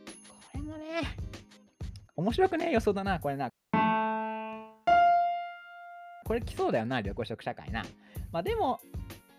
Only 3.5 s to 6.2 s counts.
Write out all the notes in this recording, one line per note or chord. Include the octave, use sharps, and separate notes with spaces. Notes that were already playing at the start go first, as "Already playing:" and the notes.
A3
F5